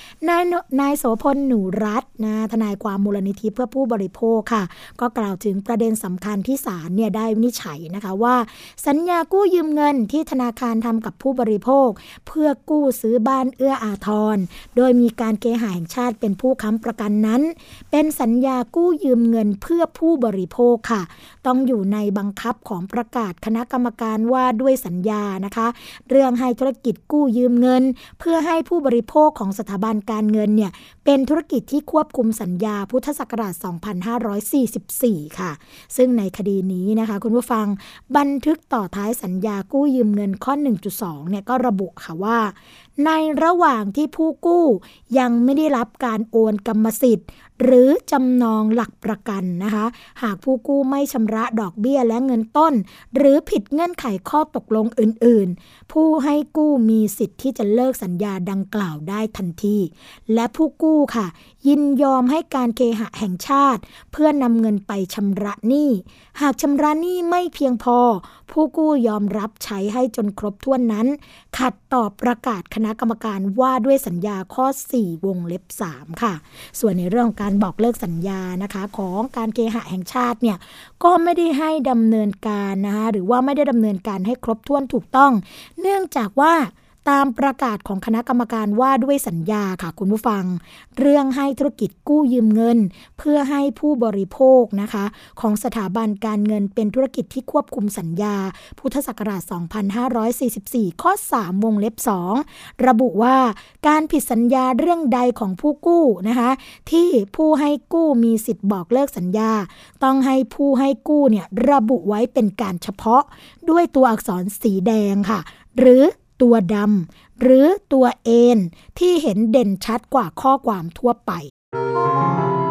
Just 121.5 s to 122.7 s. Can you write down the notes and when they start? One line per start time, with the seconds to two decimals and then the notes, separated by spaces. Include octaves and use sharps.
121.73 C3 A#4
121.95 F4
122.05 C#3
122.15 C#4
122.21 F3
122.37 C3 E4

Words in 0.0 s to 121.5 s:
นายนายโสพลหนูรัตนะทนายความมูลนิธิเพื่อผู้บริโภคค่ะก็กล่าวถึงประเด็นสำคัญที่ศาลเนี่ยได้วินิจฉัยนะคะว่าสัญญากู้ยืมเงินที่ธนาคารทำกับผู้บริโภคเพื่อกู้ซื้อบ้านเอื้ออาทรโดยมีการเกหาแห่งชาติเป็นผู้ค้ำประกันนั้นเป็นสัญญากู้ยืมเงินเพื่อผู้บริโภคค่ะต้องอยู่ในบังคับของประกาศคณะกรรมการว่าด้วยสัญญานะคะเรื่องให้ธุรกิจกู้ยืมเงินเพื่อให้ผู้บริโภคของสถาบันการเงินเนี่ยเป็นธุรกิจที่ควบคุมสัญญาพุทธศักราช 2544 ค่ะ ซึ่งในคดีนี้นะคะ คุณผู้ฟังบันทึกต่อท้ายสัญญากู้ยืมเงินข้อ 1.2 เนี่ยก็ระบุค่ะว่า ในระหว่างที่ผู้กู้ยังไม่ได้รับการโอนกรรมสิทธิ์หรือจำนองหลักประกันนะคะหากผู้กู้ไม่ชำระดอกเบี้ยและเงินต้นหรือผิดเงื่อนไขข้อตกลงอื่น ๆ ผู้ให้กู้มีสิทธิ์ที่จะเลิกสัญญาดังกล่าวได้ทันทีและผู้กู้ค่ะยินยอมให้การเคหะแห่งชาติเพื่อนำเงินไปชำระหนี้หากชำระหนี้ไม่เพียงพอผู้กู้ยอมรับใช้ให้จนครบถ้วนนั้นขัดต่อประกาศคณะกรรมการว่าด้วยสัญญาข้อ 4 วงเล็บ 3 ค่ะ ส่วนในเรื่องการบอกเลิกสัญญานะคะ ของการเคหะแห่งชาติเนี่ยก็ไม่ได้ให้ดำเนินการนะคะหรือว่าไม่ได้ดำเนินการให้ครบถ้วนถูกต้องเนื่องจากว่าตามประกาศของคณะกรรมการว่าด้วยสัญญาค่ะคุณผู้ฟังเรื่องให้ธุรกิจกู้ยืมเงินเพื่อให้ผู้บริโภคนะคะของสถาบันการเงินเป็นธุรกิจที่ควบคุมสัญญาพุทธศักราช 2544 ข้อ 3 วงเล็บ 2 ระบุว่า การผิดสัญญาเรื่องใดของผู้กู้นะคะที่ผู้ให้กู้มีสิทธิ์บอกเลิกสัญญาต้องให้ผู้ให้กู้เนี่ยระบุไว้เป็นการเฉพาะด้วยตัวอักษรสีแดงค่ะหรือตัวดำหรือตัวเอ็นที่เห็นเด่นชัดกว่าข้อความทั่วไป